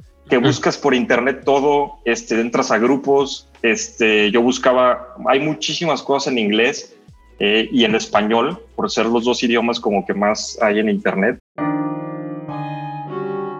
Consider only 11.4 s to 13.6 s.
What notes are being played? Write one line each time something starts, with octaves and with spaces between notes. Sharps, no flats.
D#3 F3 D4
D3 D#5 G#5
G3 C#4 F#4